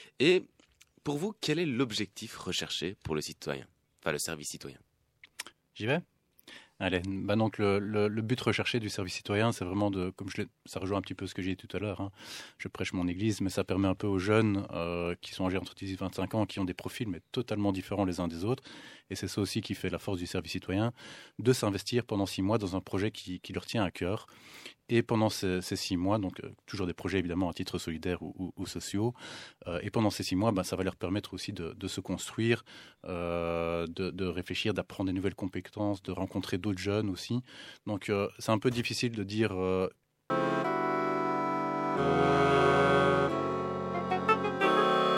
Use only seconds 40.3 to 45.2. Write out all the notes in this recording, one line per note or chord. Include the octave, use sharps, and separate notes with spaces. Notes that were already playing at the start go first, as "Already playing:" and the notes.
Already playing: C#3 F3 A3 C4 E4
D3 G3 B3 E4 F#4
E2 C#3 F#3
F#2 C#3 F#3 A3 C4 E4
F4
F#4
A4
G#4
D#3 F#3 A3 C4 D#4 G4
G#4